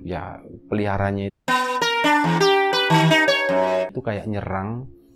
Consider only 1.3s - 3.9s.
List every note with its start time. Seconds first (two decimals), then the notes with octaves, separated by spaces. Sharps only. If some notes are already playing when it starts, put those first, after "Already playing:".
1.48 B3
1.81 A#4
2.04 D4
2.24 E2
2.40 G4
2.73 B4
2.90 D#3
3.11 D#4
3.28 C#5
3.49 F#2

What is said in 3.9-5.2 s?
itu kayak nyerang